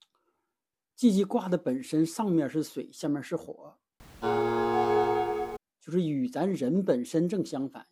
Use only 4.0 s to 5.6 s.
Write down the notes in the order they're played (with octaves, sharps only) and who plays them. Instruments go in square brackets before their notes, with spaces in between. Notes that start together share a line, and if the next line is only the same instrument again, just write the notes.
[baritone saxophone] A#2 [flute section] G#4 F#5